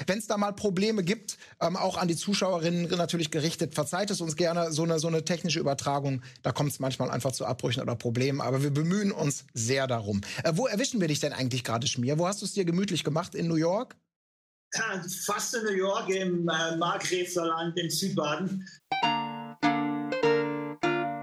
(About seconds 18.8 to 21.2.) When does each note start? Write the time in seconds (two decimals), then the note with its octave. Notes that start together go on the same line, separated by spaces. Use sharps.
18.92 G5
19.02 D3 A#3 D4 A#5
19.63 D3 A#3 D4
20.12 C5
20.23 D3 A#3 D4 A#4
20.83 D3 A#3 D4 F4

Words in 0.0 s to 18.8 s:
Wenn es da mal Probleme gibt, ähm, auch an die Zuschauerinnen natürlich gerichtet, verzeiht es uns gerne. So eine, so eine technische Übertragung, da kommt es manchmal einfach zu Abbrüchen oder Problemen. Aber wir bemühen uns sehr darum. Äh, wo erwischen wir dich denn eigentlich gerade, Schmier? Wo hast du es dir gemütlich gemacht? In New York? Fast in New York im äh, Markgräflerland in Südbaden.